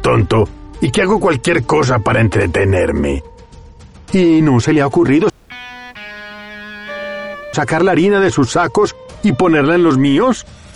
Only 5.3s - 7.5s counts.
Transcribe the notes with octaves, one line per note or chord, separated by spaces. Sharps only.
B3
G#3
D5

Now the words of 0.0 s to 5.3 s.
tonto y que hago cualquier cosa para entretenerme. ¿Y no se le ha ocurrido